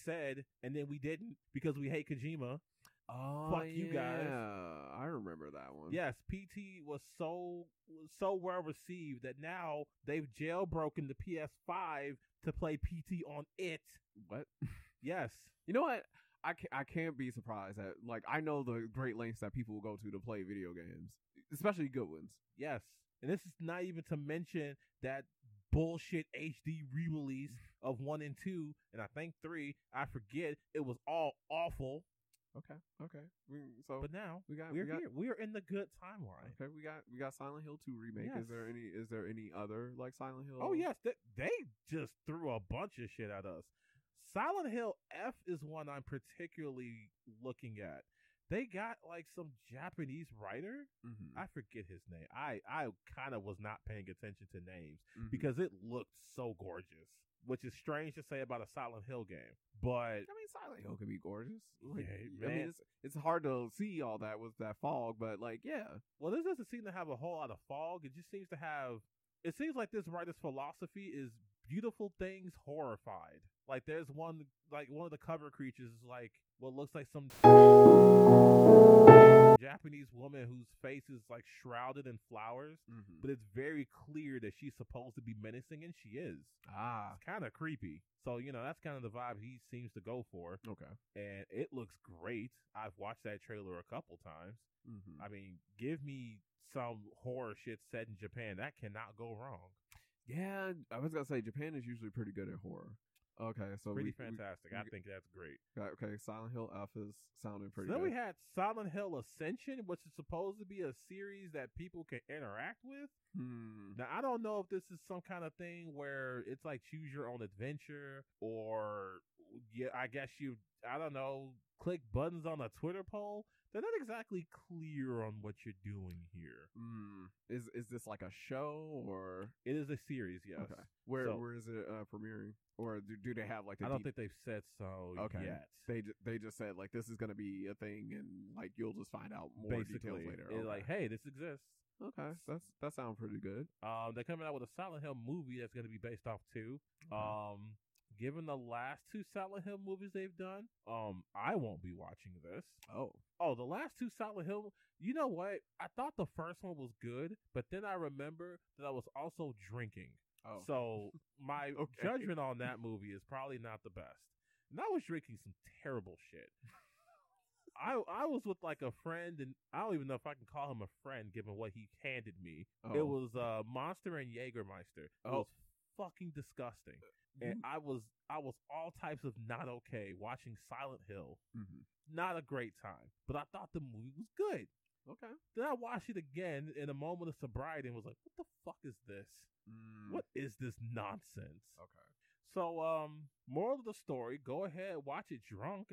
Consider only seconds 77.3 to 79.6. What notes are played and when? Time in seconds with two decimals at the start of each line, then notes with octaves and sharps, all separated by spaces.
77.44 B2 G#4 G#5
77.86 F#3
78.26 B2
78.66 A3
79.07 C3 A4 A5